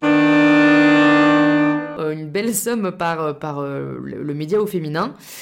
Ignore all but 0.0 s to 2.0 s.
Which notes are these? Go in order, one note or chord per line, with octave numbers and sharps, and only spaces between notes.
D#3 B3 D4